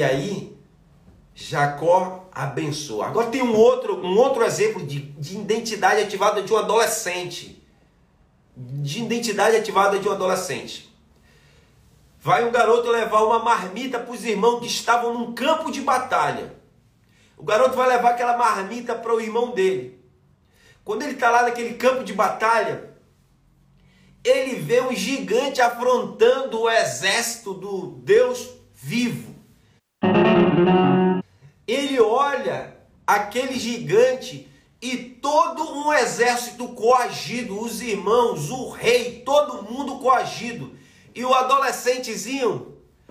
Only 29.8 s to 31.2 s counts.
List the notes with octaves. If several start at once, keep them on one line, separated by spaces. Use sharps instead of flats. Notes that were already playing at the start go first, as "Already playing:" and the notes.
G#2 F#3
F3 G#3
F#3 A3
F#2 F3 G#3
F#3
D3
F3
F2 F#3
C#3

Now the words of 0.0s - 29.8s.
aí, Jacó abençoa. Agora tem um outro, um outro exemplo de, de identidade ativada de um adolescente. De identidade ativada de um adolescente. Vai um garoto levar uma marmita para os irmãos que estavam num campo de batalha. O garoto vai levar aquela marmita para o irmão dele. Quando ele está lá naquele campo de batalha, ele vê um gigante afrontando o exército do Deus vivo.